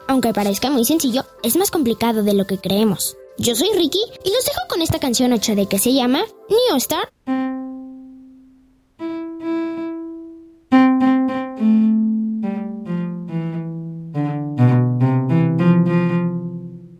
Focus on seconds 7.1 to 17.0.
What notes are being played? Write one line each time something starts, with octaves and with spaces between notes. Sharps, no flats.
C4
E4
E4
C4
C4
C4
A3
G3
F3
E3
D3
B2
C3
E3
F3
F3